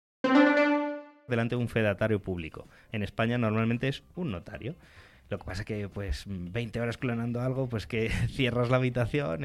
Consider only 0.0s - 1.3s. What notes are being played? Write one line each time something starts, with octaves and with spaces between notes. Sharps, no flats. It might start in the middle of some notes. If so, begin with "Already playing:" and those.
C4
D4
D4
D4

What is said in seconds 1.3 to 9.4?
delante de un fedatario público. En España normalmente es un notario. Lo que pasa es que, pues, 20 horas clonando algo, pues que cierras la habitación,